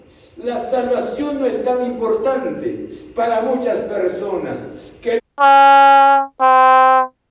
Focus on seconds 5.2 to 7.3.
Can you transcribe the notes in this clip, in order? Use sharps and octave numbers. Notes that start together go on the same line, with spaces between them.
C#4
C4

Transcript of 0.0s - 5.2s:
la salvación no es tan importante para muchas personas que